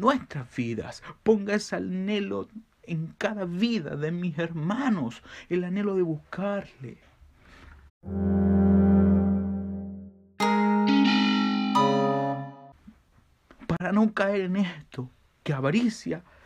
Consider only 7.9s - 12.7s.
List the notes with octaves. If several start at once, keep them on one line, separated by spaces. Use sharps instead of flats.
F2 G3
G#3 G#4 A#4
C#4
C4 G#5
C#3 D5 B5 D#6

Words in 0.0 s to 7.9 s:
nuestras vidas, ponga ese anhelo en cada vida de mis hermanos el anhelo de buscarle.